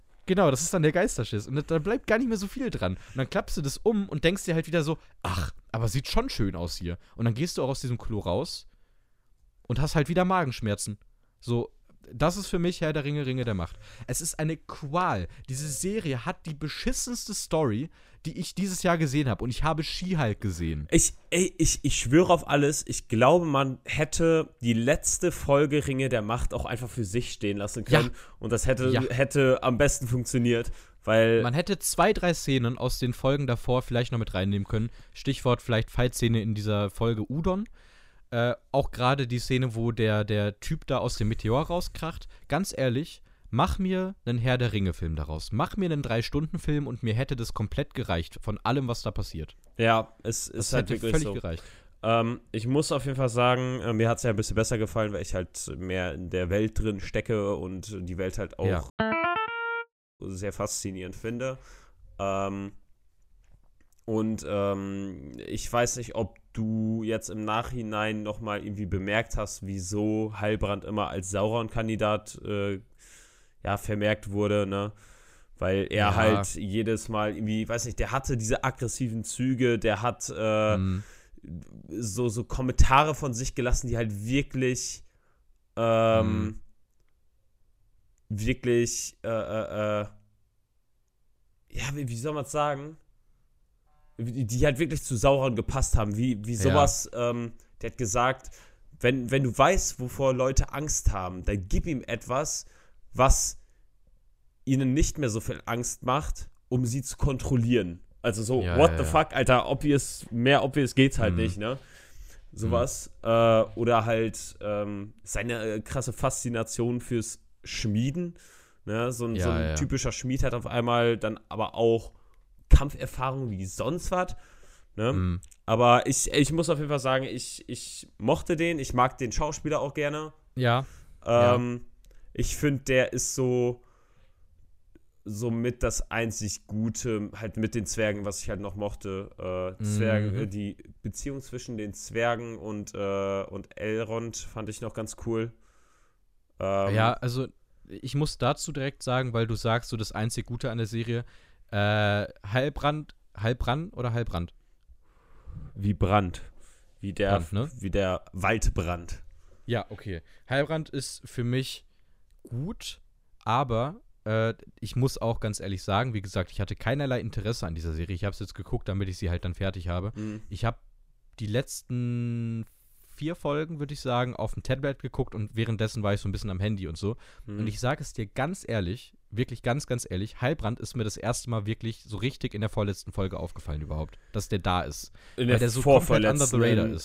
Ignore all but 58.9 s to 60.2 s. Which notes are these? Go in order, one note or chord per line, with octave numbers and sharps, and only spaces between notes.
A3
E4
F4
A4
A#4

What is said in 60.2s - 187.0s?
sehr faszinierend finde. Ähm, und ähm, ich weiß nicht, ob du jetzt im Nachhinein nochmal irgendwie bemerkt hast, wieso Heilbrand immer als Sauron-Kandidat äh, ja, vermerkt wurde, ne? Weil er Ja. halt jedes Mal irgendwie, weiß nicht, der hatte diese aggressiven Züge, der hat äh, Mhm. so, so Kommentare von sich gelassen, die halt wirklich, ähm, Mhm. wirklich, äh, äh, äh, ja, wie, wie soll man es sagen? Die halt wirklich zu Sauron gepasst haben, wie, wie Ja. sowas, ähm, der hat gesagt, wenn, wenn du weißt, wovor Leute Angst haben, dann gib ihm etwas, was ihnen nicht mehr so viel Angst macht, um sie zu kontrollieren. Also so, Ja, what ja, the ja. fuck, Alter, obvious, mehr obvious geht's halt Mhm. nicht, ne? Sowas. Äh, oder halt ähm, seine äh, krasse Faszination fürs Schmieden. Ne? So, ein, so Ja, ein ja. typischer Schmied hat auf einmal dann aber auch Kampferfahrung wie sonst was. Ne? Mhm. Aber ich, ich muss auf jeden Fall sagen, ich, ich mochte den, ich mag den Schauspieler auch gerne. Ja, Ähm, Ich finde, der ist so somit das einzig Gute, halt mit den Zwergen, was ich halt noch mochte. Äh, Zwerge, Mhm. die Beziehung zwischen den Zwergen und, äh, und Elrond fand ich noch ganz cool. Ähm, ja, also ich muss dazu direkt sagen, weil du sagst, so das einzig Gute an der Serie, äh, Heilbrand, Heilbrand oder Heilbrand? Wie Brand. Wie der, Brand, ne? wie der Waldbrand. Ja, okay. Heilbrand ist für mich gut, aber äh, ich muss auch ganz ehrlich sagen, wie gesagt, ich hatte keinerlei Interesse an dieser Serie. Ich habe es jetzt geguckt, damit ich sie halt dann fertig habe. Mhm. Ich habe die letzten vier Folgen, würde ich sagen, auf dem Tablet geguckt und währenddessen war ich so ein bisschen am Handy und so. Mhm. Und ich sage es dir ganz ehrlich, wirklich ganz, ganz ehrlich, Heilbrand ist mir das erste Mal wirklich so richtig in der vorletzten Folge aufgefallen überhaupt, dass der da ist. In der der so under the radar in, ist.